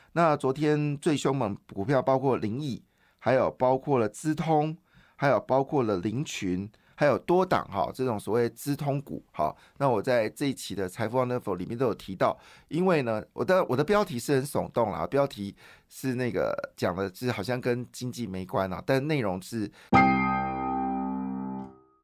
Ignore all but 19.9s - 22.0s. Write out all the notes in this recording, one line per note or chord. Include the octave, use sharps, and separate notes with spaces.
C2 G5 D#6 C7